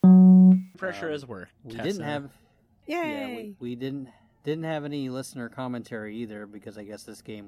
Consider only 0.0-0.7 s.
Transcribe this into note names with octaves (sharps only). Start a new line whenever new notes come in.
F#3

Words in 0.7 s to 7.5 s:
pressure Um, has worked. We Tessa. didn't have yeah, we, we didn't didn't have any listener commentary either because I guess this game